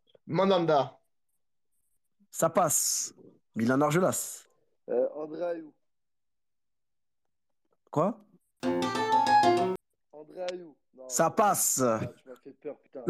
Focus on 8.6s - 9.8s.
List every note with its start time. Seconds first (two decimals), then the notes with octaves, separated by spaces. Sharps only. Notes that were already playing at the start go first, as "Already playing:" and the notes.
8.63 F2
8.82 G4
8.95 A4
9.12 C#4
9.27 G#5
9.43 F4
9.57 F#3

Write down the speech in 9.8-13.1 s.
André Ayou. Non, Ça passe. ah, tu m'as fait peur, putain.